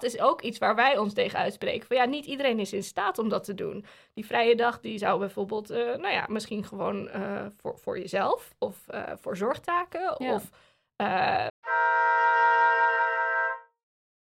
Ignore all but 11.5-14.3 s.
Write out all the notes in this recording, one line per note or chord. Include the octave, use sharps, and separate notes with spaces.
A#4 C5 E5